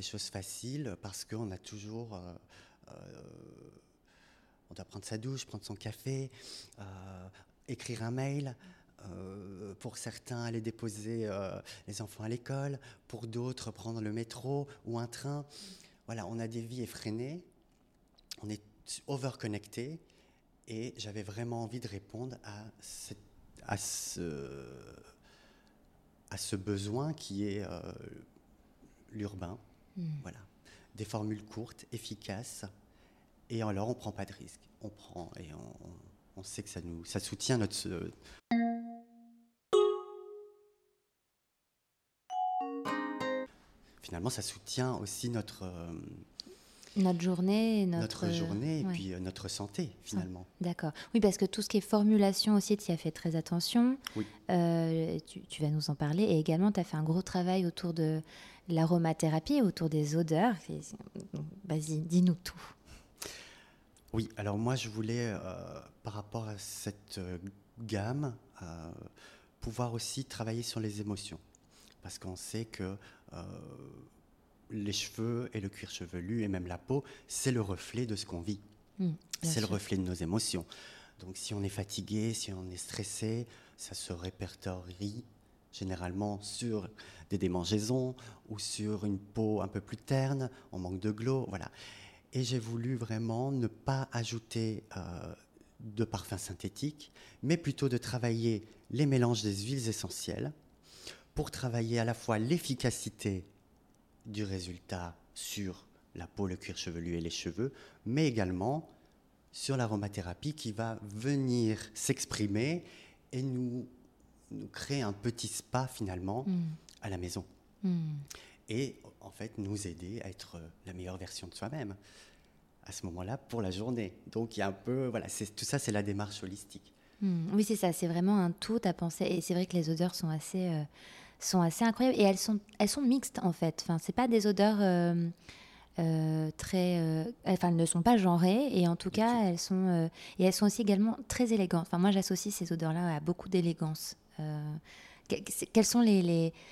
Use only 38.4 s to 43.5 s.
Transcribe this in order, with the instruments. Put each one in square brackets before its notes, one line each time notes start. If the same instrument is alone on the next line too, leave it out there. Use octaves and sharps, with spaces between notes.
[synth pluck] A#3
F#4 G#4
[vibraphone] F#5 G#5
C#4 A#4
[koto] G#3 C4 D#4 [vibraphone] D4
[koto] C4 A#5 [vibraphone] C5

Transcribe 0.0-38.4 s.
choses faciles parce qu'on a toujours. euh, euh, on doit prendre sa douche, prendre son café, écrire un mail. pour certains, aller déposer les enfants à l'école. Pour d'autres, prendre le métro ou un train. Voilà, on a des vies effrénées. On est overconnecté. Et j'avais vraiment envie de répondre à, cette- à, ce, à ce besoin qui est euh, l'urbain. Voilà. Des formules courtes, efficaces. Et alors, on ne prend pas de risques. On prend et on, on sait que ça nous ça soutient notre.